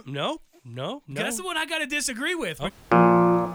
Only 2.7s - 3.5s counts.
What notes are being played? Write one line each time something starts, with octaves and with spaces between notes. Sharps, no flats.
A#2 F3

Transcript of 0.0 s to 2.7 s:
no, no, no. That's the one I got to disagree with Okay.